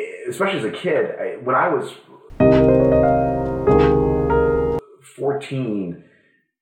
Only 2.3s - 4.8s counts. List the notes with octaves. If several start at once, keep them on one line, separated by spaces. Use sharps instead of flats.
C2 C3 D#3 D#5
A#4
C5
C#5
D#5
F5
C#2 C3 D#3 G#4
A#4